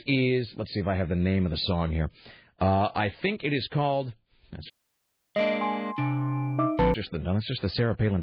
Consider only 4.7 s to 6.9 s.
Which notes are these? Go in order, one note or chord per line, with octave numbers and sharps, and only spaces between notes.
G#3 A#3 D4 D#5
G#5 C6
C3 D4
D#4 E5 D6
A1 D3 F3 C4 B4 A5